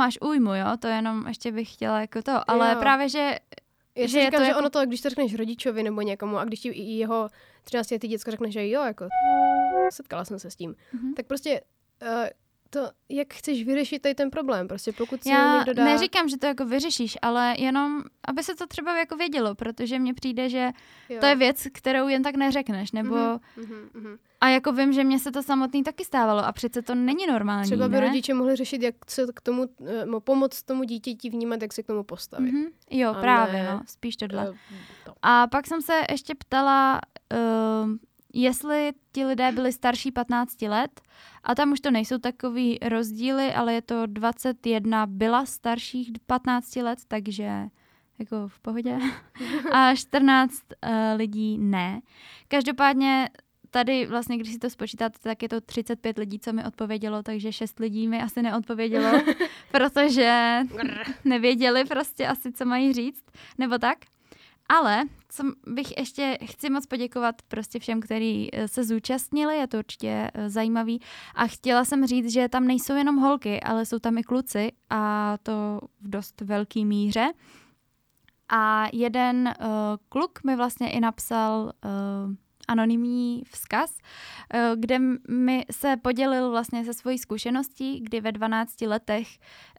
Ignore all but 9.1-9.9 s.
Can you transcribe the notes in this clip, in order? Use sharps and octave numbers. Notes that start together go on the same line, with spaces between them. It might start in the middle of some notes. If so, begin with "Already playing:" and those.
Already playing: F#5
C#4
F#4 C5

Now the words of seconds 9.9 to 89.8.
setkala jsem se s tím, mm-hmm. tak prostě uh, to, jak chceš vyřešit tady ten problém, prostě pokud si Já někdo dá... neříkám, že to jako vyřešíš, ale jenom, aby se to třeba jako vědělo, protože mně přijde, že jo. to je věc, kterou jen tak neřekneš, nebo mm-hmm, mm-hmm. a jako vím, že mně se to samotný taky stávalo a přece to není normální, Třeba by ne? rodiče mohli řešit, jak se k tomu, uh, pomoct tomu dítěti vnímat, jak se k tomu postavit. Mm-hmm. Jo, a právě, ne, no, spíš tohle. Uh, to. A pak jsem se ještě ptala, uh, jestli ti lidé byli starší 15 let a tam už to nejsou takový rozdíly, ale je to 21 byla starších 15 let, takže jako v pohodě. A 14 uh, lidí ne. Každopádně tady vlastně, když si to spočítáte, tak je to 35 lidí, co mi odpovědělo, takže 6 lidí mi asi neodpovědělo, protože nevěděli prostě asi, co mají říct, nebo tak. Ale co bych ještě chci moc poděkovat prostě všem, kteří eh, se zúčastnili, je to určitě eh, zajímavý. A chtěla jsem říct, že tam nejsou jenom holky, ale jsou tam i kluci a to v dost velký míře. A jeden uh, kluk mi vlastně i napsal uh, anonymní vzkaz, uh, kde mi se podělil vlastně se svojí zkušeností, kdy ve 12 letech,